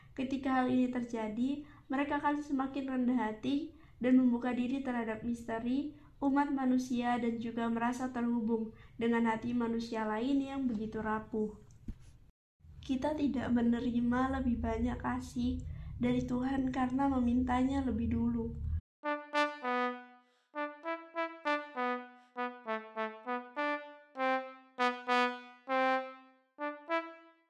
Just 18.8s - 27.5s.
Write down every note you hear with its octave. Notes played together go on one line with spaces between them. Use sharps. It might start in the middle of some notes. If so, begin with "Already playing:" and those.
D4
D4
B3
D4
E4
E4
D4
B3
B3
A3
A3
B3
D4
C4
B3
B3
C4
D4
E4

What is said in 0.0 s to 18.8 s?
Ketika hal ini terjadi, mereka akan semakin rendah hati dan membuka diri terhadap misteri umat manusia dan juga merasa terhubung dengan hati manusia lain yang begitu rapuh. Kita tidak menerima lebih banyak kasih dari Tuhan karena memintanya lebih dulu,